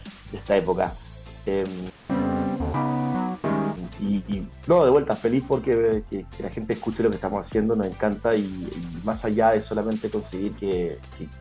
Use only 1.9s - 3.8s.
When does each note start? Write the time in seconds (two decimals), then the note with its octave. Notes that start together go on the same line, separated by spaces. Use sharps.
2.10 F2 C#3 G3 B3 C4
2.60 D#2 D3
2.74 C#3 B3 D#4 B5 D6
3.15 F#3
3.44 D#3 G3 G#3 C#4 E5